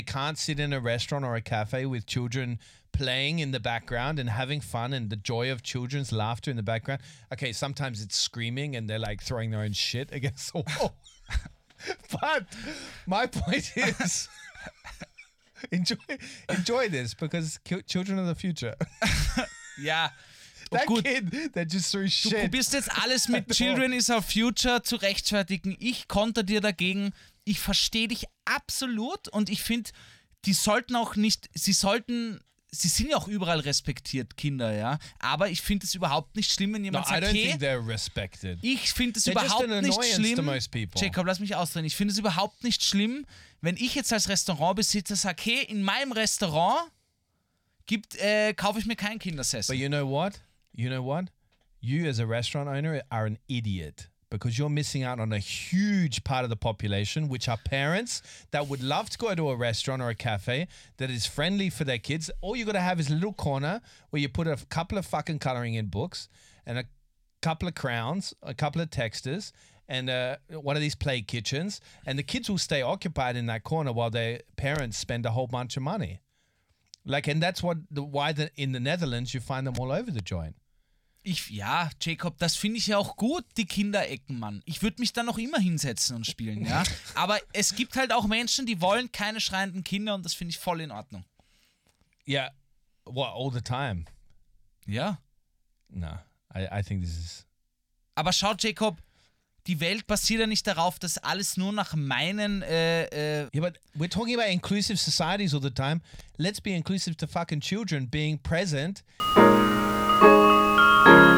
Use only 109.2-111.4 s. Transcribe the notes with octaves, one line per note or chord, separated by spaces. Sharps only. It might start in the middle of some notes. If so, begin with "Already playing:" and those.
Already playing: D#6
A#2 G#3 D#4 A#4 C#5
D#6
G#3 D#4 G#4 C#5 C#6
C#6
D#6
F6
C#3 F3 G#3 C#4 A#4 G#6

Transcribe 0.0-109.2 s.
can't sit in a restaurant or a cafe with children playing in the background and having fun and the joy of children's laughter in the background. Okay, sometimes it's screaming and they're like throwing their own shit against the wall. but my point is enjoy enjoy this because children are the future. Ja. That gut. kid that just threw Du shit. probierst jetzt alles mit Children is our future zu rechtfertigen. Ich konter dir dagegen. Ich verstehe dich absolut und ich finde, die sollten auch nicht, sie sollten, sie sind ja auch überall respektiert, Kinder, ja. Aber ich finde es überhaupt nicht schlimm, wenn no, jemand I sagt, don't hey, think they're respected. ich finde es They're überhaupt nicht schlimm. Jacob, lass mich ausreden. Ich finde es überhaupt nicht schlimm, wenn ich jetzt als Restaurantbesitzer sage, hey, in meinem Restaurant gibt, äh, kaufe ich mir keinen Kindersessel. But you know what? You know what? You as a restaurant owner are an idiot because you're missing out on a huge part of the population, which are parents that would love to go to a restaurant or a cafe that is friendly for their kids. All you got to have is a little corner where you put a couple of fucking coloring in books and a couple of crowns, a couple of texters, and uh, one of these play kitchens, and the kids will stay occupied in that corner while their parents spend a whole bunch of money. Like, and that's what the why the, in the Netherlands you find them all over the joint. Ich, ja, Jacob, das finde ich ja auch gut, die Kinderecken, Mann. Ich würde mich da noch immer hinsetzen und spielen, ja. Aber es gibt halt auch Menschen, die wollen keine schreienden Kinder und das finde ich voll in Ordnung. Yeah, what all the time? Ja. No, I, I think this is Aber schau, Jacob, Die Welt basiert ja nicht darauf, dass alles nur nach meinen äh, äh, Yeah, but we're talking about inclusive societies all the time. Let's be inclusive to fucking children being present